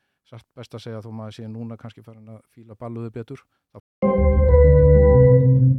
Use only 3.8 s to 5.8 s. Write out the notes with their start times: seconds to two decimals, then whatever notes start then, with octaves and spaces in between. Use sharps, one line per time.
4.02 G3 C5
4.18 D2
4.33 D2
4.48 D2 B4
4.64 D3
4.79 D2
4.94 G3
5.10 C3
5.26 C3
5.41 C3
5.57 C3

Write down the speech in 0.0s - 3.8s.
satt best að segja þó maður sé núna kannski farin að fíla balluðu betur þá